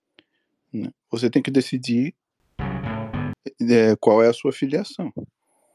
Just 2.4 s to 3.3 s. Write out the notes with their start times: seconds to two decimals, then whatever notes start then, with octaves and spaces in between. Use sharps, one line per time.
2.59 C2 C#3 F#3
2.83 A2 C#3
3.13 G#2 D3 B3